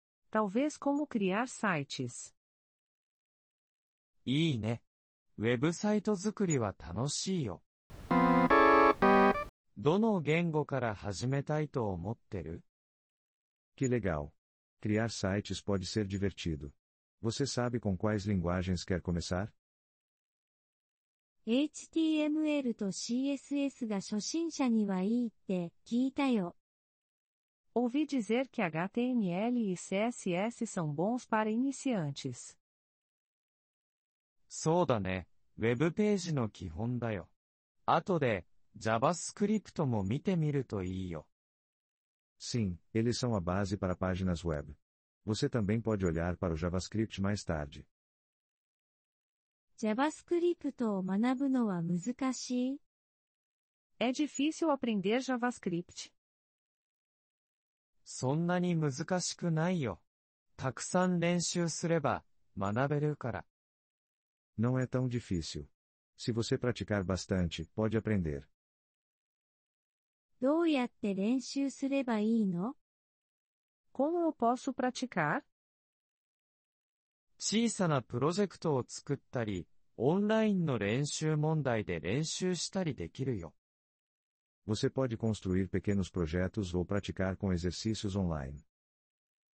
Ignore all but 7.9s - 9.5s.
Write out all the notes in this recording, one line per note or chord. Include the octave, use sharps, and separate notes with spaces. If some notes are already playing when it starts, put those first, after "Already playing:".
F3 B3 C4
C#4 E4 G#4 A4 C#5 D5
G3 B3 G4 C#5 D#5
D5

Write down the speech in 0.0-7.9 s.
Talvez como criar sites. いいね。ウェブサイト作りは楽しいよ。